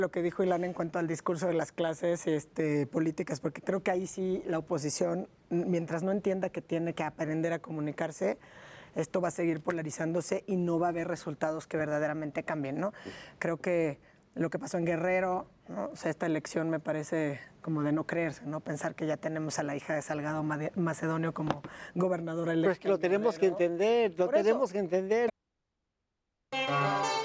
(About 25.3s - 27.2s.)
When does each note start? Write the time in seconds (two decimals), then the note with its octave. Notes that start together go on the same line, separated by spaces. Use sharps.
26.52 C4
26.67 C#3
26.81 G3
27.03 A4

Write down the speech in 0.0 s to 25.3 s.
lo que dijo Ilana en cuanto al discurso de las clases este, políticas, porque creo que ahí sí la oposición, mientras no entienda que tiene que aprender a comunicarse, esto va a seguir polarizándose y no va a haber resultados que verdaderamente cambien, ¿no? Creo que lo que pasó en Guerrero, ¿no? o sea, esta elección me parece como de no creerse, ¿no? Pensar que ya tenemos a la hija de Salgado Macedonio como gobernadora electa. Pero es que lo en tenemos que entender, lo Por eso. tenemos que entender.